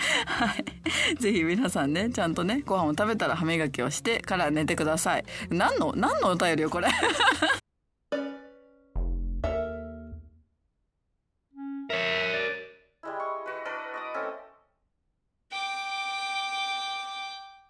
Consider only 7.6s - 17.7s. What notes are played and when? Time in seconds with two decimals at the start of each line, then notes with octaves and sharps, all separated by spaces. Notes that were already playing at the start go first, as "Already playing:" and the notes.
8.12 C#4 B4 D5
8.96 F1
9.44 D#2 A4 A#4 E5
11.53 C#4
11.90 A#4 C#5 E5
12.34 D5
13.03 G3 G#3 E4
13.20 C#6
13.46 F#4 B4
13.65 D4 A#4 B4 D5
13.94 D#5 D6 D#6
14.14 A3 C4 C#4 A4
15.52 G5 D6